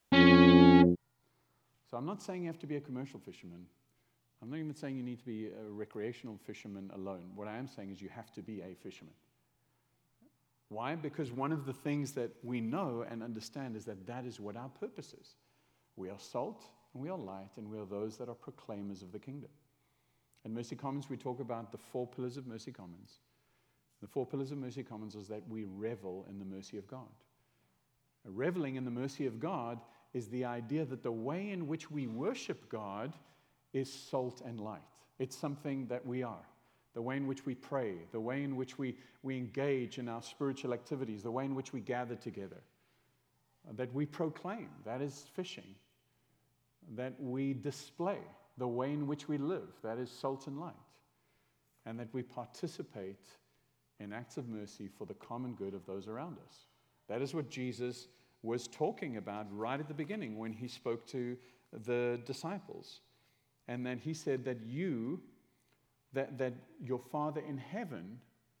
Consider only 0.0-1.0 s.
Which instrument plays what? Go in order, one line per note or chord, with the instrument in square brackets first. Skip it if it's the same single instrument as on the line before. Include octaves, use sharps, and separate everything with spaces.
[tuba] F2 [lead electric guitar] C#4